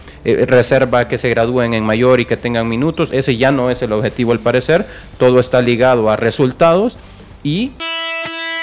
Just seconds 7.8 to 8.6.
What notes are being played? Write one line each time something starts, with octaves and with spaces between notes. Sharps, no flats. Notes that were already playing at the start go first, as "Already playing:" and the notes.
Already playing: E4
E4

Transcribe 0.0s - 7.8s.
eh, reserva, que se gradúen en mayor y que tengan minutos. Ese ya no es el objetivo al parecer. Todo está ligado a resultados y